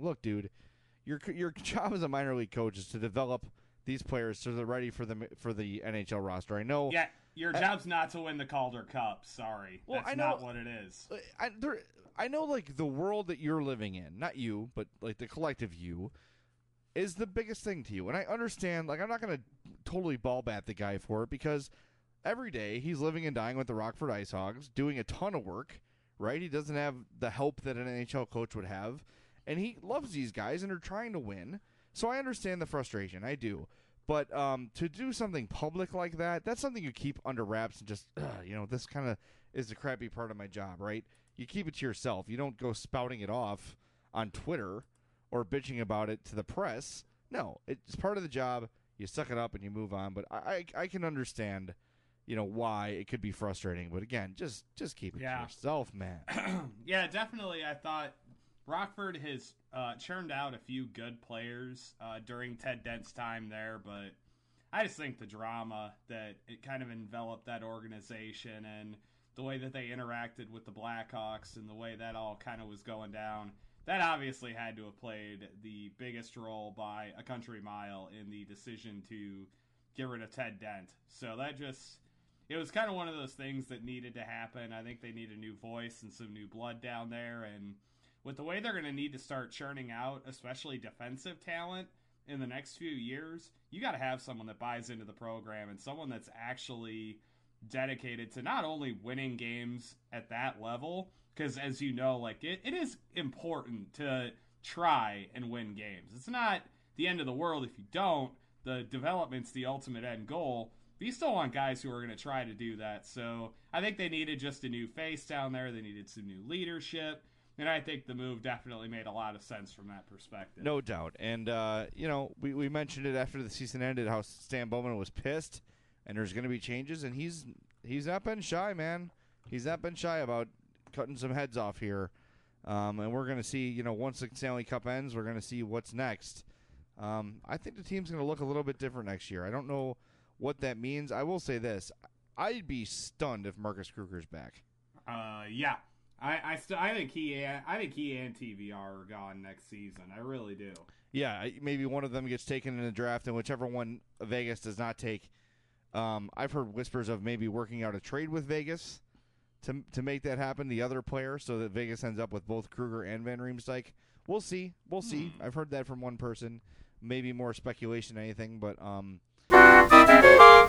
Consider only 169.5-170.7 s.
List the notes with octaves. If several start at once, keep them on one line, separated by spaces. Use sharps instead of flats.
G2 C4 F4 F#4
D#3 C4 E4 D5 E5 D#6
G#3 C4 C#4 E4 E5
F2 F#4 C5 C#5
G#4 A#4 F5 C6 D6